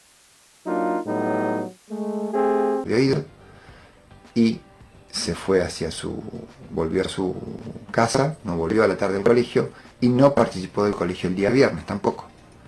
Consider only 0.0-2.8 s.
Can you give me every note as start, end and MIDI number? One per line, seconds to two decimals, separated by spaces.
0.66 0.98 54
0.66 0.98 58
0.66 0.98 62
0.66 0.98 63
0.66 0.98 65
1.07 1.65 45
1.07 1.65 54
1.07 1.65 55
1.07 1.65 59
1.07 1.65 63
1.90 2.28 56
1.90 2.28 57
2.33 2.79 57
2.33 2.79 60
2.33 2.79 67
2.33 2.79 68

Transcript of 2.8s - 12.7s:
de oído, y se fue hacia su, volvió a su casa, no volvió a la tarde al colegio y no participó del colegio el día viernes tampoco.